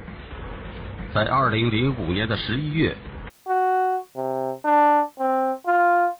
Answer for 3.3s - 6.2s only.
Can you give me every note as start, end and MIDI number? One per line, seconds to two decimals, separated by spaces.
3.48 3.99 66
4.16 4.52 48
4.65 5.02 62
5.19 5.52 60
5.66 6.09 65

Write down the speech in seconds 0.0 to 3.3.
在二零零五年的十一月，